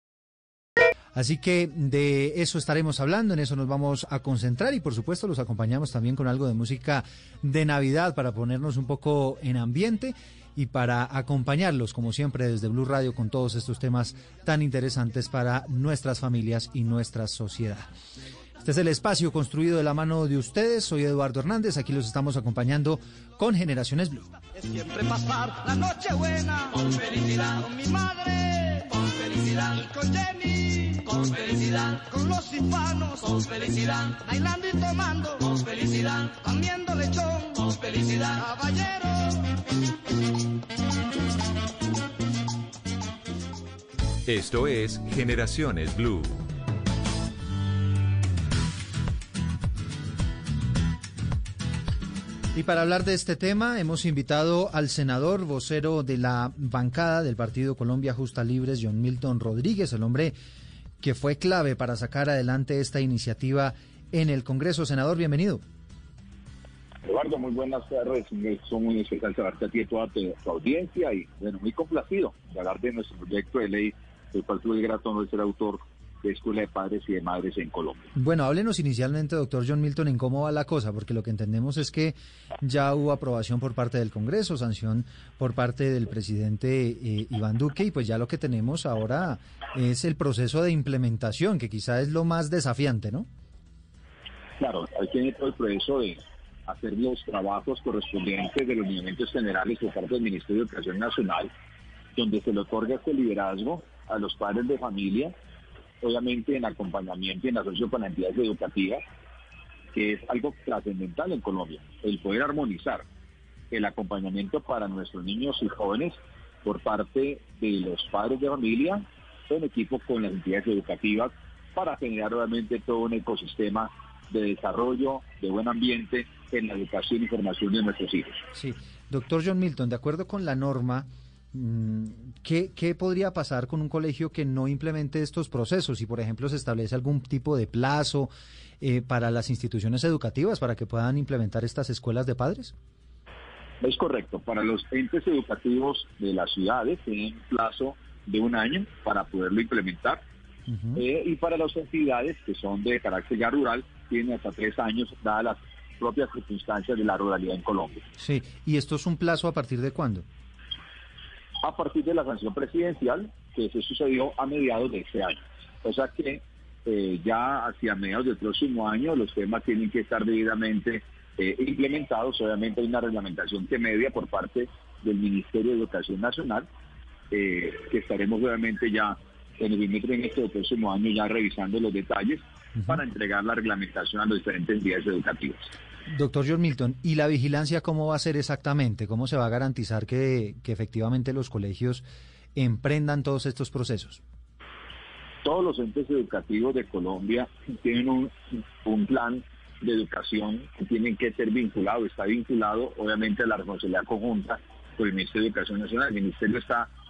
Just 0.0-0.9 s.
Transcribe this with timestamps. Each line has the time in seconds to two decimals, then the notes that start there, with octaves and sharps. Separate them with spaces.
0.77 A#4 B4 E5 A#6 D7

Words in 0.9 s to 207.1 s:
Así que de eso estaremos hablando, en eso nos vamos a concentrar y por supuesto los acompañamos también con algo de música de Navidad para ponernos un poco en ambiente y para acompañarlos como siempre desde Blue Radio con todos estos temas tan interesantes para nuestras familias y nuestra sociedad. Este es el espacio construido de la mano de ustedes. Soy Eduardo Hernández. Aquí los estamos acompañando con Generaciones Blue. siempre pasar la noche buena con felicidad con mi madre con felicidad y con Jenny con felicidad con los hispanos con felicidad bailando y tomando con felicidad comiendo lechón con felicidad caballeros Esto es Generaciones Blue. Y para hablar de este tema hemos invitado al senador vocero de la bancada del Partido Colombia Justa Libres, John Milton Rodríguez, el hombre que fue clave para sacar adelante esta iniciativa en el Congreso. Senador, bienvenido. Eduardo, muy buenas tardes. Son muy especial saberte a ti toda tu audiencia y bueno, muy complacido de hablar de nuestro proyecto de ley, del cual tuve el grato de ser autor de Escuela de Padres y de Madres en Colombia. Bueno, háblenos inicialmente, doctor John Milton, en cómo va la cosa, porque lo que entendemos es que ya hubo aprobación por parte del Congreso, sanción por parte del presidente eh, Iván Duque, y pues ya lo que tenemos ahora es el proceso de implementación, que quizá es lo más desafiante, ¿no? Claro, hay que todo el proceso de hacer los trabajos correspondientes de los lineamientos generales por parte del Ministerio de Educación Nacional, donde se le otorga este liderazgo a los padres de familia obviamente en acompañamiento y en asociación con las entidades educativas, que es algo trascendental en Colombia, el poder armonizar el acompañamiento para nuestros niños y jóvenes por parte de los padres de familia en equipo con las entidades educativas para generar obviamente todo un ecosistema de desarrollo, de buen ambiente en la educación y formación de nuestros hijos. Sí, doctor John Milton, de acuerdo con la norma, ¿Qué, ¿Qué podría pasar con un colegio que no implemente estos procesos? Si, por ejemplo, se establece algún tipo de plazo eh, para las instituciones educativas para que puedan implementar estas escuelas de padres? Es correcto. Para los entes educativos de las ciudades tienen un plazo de un año para poderlo implementar. Eh, y para las entidades que son de carácter ya rural tienen hasta tres años, dadas las propias circunstancias de la ruralidad en Colombia. Sí, ¿y esto es un plazo a partir de cuándo? A partir de la sanción presidencial que se sucedió a mediados de este año. O sea que eh, ya hacia mediados del próximo año los temas tienen que estar debidamente eh, implementados. Obviamente hay una reglamentación que media por parte del Ministerio de Educación Nacional, eh, que estaremos obviamente ya en el trimestre del próximo año ya revisando los detalles para entregar la reglamentación a las diferentes entidades educativas. Doctor John Milton, ¿y la vigilancia cómo va a ser exactamente? ¿Cómo se va a garantizar que, efectivamente los colegios emprendan todos estos procesos? Todos los entes educativos de Colombia tienen un, un plan de educación que tienen que ser vinculado, está vinculado obviamente a la responsabilidad conjunta con el Ministerio de Educación Nacional. El Ministerio está